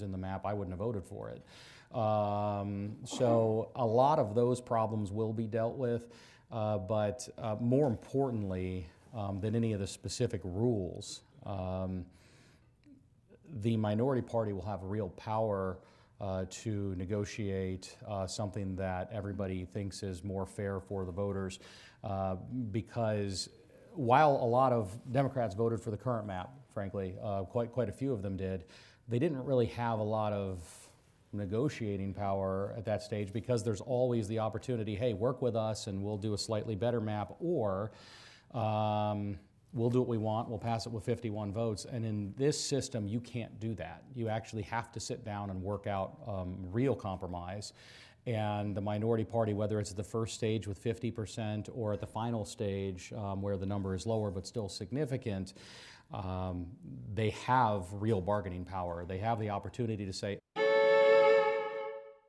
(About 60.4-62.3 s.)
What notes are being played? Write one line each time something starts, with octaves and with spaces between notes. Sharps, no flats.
A4 C#5